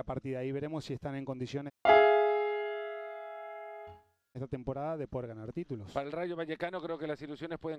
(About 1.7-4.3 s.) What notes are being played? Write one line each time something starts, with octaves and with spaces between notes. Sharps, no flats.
G#4 E5 F5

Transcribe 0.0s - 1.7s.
a partir de ahí veremos si están en condiciones